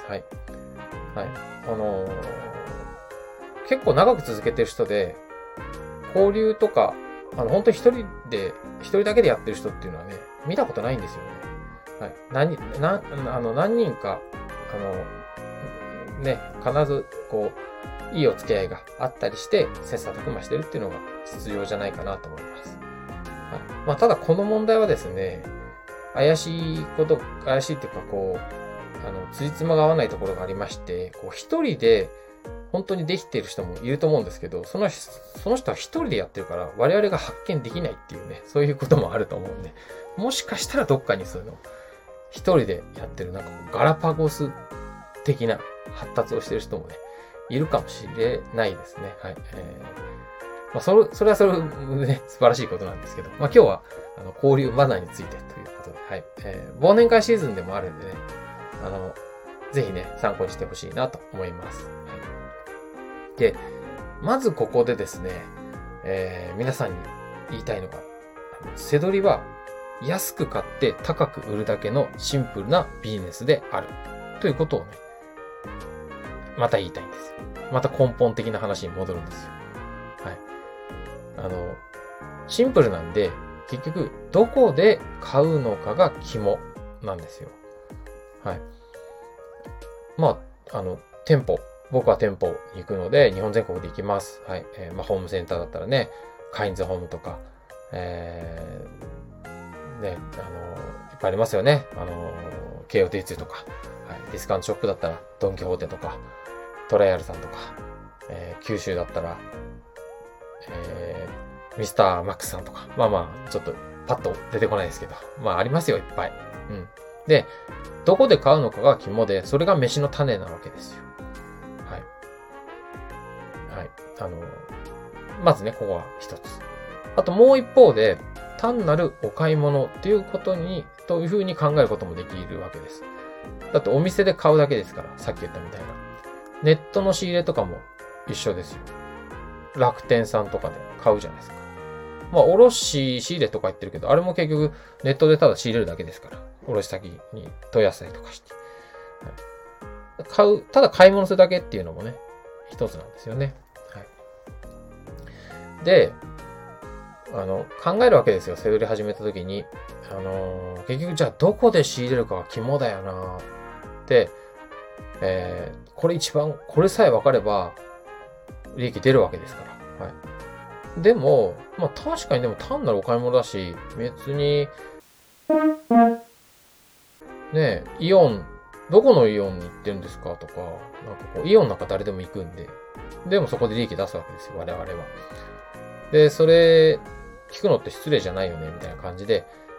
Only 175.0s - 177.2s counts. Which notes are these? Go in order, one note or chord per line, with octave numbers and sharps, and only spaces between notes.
D#4
A#3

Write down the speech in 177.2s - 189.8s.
ね、イオン、どこのイオンに行ってるんですかとか、なんかこう、イオンなんか誰でも行くんで、でもそこで利益出すわけですよ、我々は。で、それ、聞くのって失礼じゃないよね、みたいな感じで、